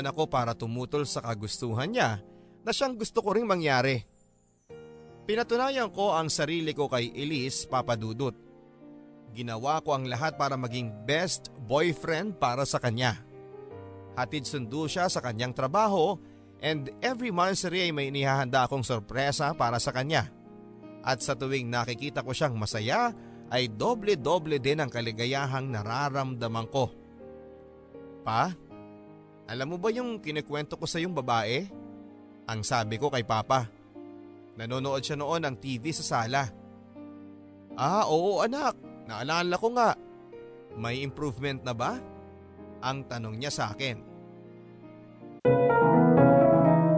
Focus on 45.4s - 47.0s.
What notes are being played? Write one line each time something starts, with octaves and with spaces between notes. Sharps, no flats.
C#3 B4
A#4
E3
B3
C#3 C#4
E4
E3
D#4